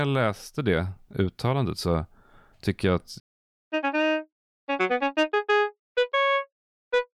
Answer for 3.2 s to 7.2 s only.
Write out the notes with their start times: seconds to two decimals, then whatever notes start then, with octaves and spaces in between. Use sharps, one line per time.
3.73 D#4
3.83 C#4
3.94 D#4
4.69 C#4
4.79 F#3
4.90 B3
5.01 C#4
5.17 D#4
5.33 G#4
5.49 G#4
5.97 B4
6.14 C#5
6.93 B4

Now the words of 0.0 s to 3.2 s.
jag läste det uttalandet så tycker jag att